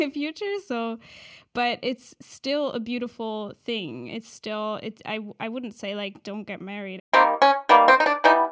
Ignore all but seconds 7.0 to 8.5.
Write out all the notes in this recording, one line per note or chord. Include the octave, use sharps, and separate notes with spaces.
D#3 G3 A#3 C4
C#4
D#3 G3 A#3 B3
C4
D#4
D4
E3 G3 B3 D#4